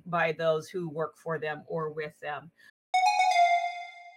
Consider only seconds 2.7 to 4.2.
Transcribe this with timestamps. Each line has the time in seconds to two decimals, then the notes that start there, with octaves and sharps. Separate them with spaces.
2.94 F#5
3.06 G#5
3.19 F#5
3.31 F5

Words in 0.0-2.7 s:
by those who work for them or with them